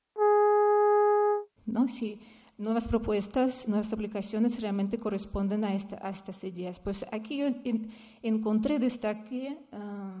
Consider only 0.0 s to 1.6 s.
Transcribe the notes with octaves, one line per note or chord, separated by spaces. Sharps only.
G#4